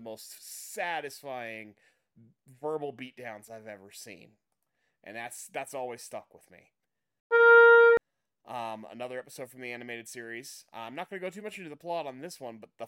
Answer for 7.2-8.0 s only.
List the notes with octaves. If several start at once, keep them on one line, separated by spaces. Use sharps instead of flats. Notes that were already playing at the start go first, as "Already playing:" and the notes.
A#4